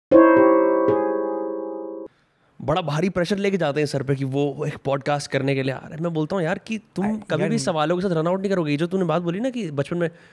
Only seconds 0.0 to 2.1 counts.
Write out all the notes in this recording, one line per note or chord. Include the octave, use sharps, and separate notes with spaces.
D#4 E4 C5 C#5
G4
G#4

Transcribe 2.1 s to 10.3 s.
बड़ा भारी प्रेशर लेके जाते हैं सर पे कि वो एक पॉडकास्ट करने के लिए आ रहे हैं। मैं बोलता हूँ यार कि तुम I- कभी भी सवालों के साथ रन आउट नहीं करोगे। जो तूने बात बोली ना कि बचपन में